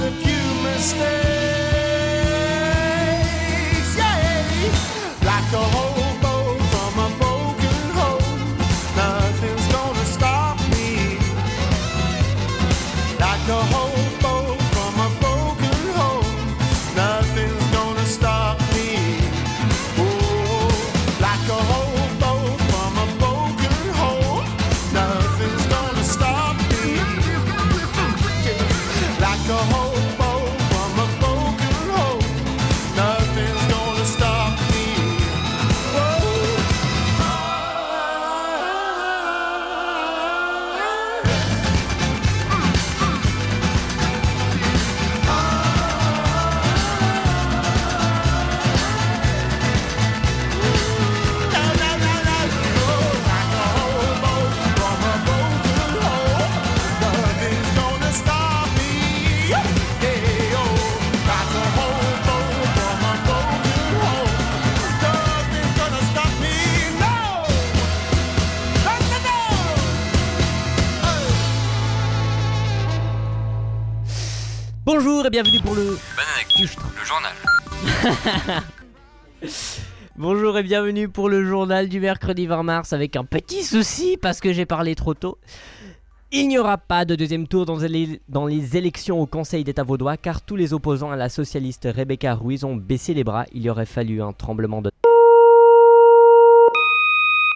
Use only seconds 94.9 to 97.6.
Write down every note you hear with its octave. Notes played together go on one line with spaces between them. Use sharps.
A#4
D#6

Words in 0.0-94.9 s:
a few mistakes? Bienvenue pour le. le journal. Bonjour et bienvenue pour le journal du mercredi 20 mars avec un petit souci parce que j'ai parlé trop tôt. Il n'y aura pas de deuxième tour dans les, élections au Conseil d'État vaudois car tous les opposants à la socialiste Rebecca Ruiz ont baissé les bras. Il aurait fallu un tremblement de